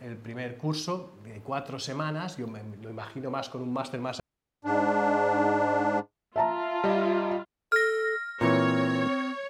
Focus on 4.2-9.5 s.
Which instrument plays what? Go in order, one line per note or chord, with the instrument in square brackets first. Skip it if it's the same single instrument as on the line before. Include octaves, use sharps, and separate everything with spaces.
[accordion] G#2 D4
[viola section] F4 [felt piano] E5 A5 A#5
[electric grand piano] G3 D#5
[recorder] A4 [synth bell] F6 A#6
[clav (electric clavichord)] A#2 E3 [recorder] C4 [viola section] C#5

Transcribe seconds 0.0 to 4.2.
el primer curso de cuatro semanas, yo me lo imagino más con un máster más